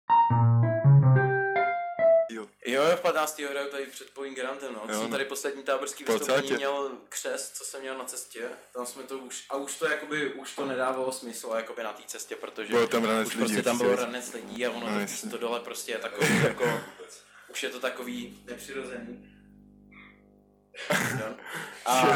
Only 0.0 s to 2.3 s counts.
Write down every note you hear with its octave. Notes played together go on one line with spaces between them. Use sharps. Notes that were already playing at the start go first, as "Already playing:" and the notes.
A#5
A#2
E4
C#3
C3
G4
F5
E5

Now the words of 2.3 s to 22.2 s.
Jo, jo, v 15. hraju tady před Point Grantem, no. Jo, jsem no. tady poslední táborský Pocátě. vystoupení měl křest, co jsem měl na cestě. Tam jsme to už, a už to jakoby, už to nedávalo smysl jakoby na té cestě, protože Bylo tam ranec už lidí, prostě tam bylo ranec lidí a ono No, to, jasně. to dole prostě je takový jako, už je to takový nepřirozený. A,